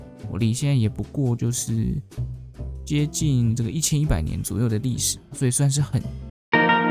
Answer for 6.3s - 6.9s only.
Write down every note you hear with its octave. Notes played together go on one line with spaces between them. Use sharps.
F3 A#3 D#4 A#4
A#4